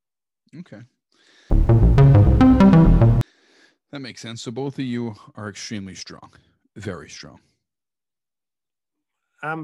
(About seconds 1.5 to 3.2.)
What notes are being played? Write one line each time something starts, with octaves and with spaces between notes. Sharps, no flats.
D1
A#2
A#1
C#3
G#2
C2
C4
G3
E3
E1
A#2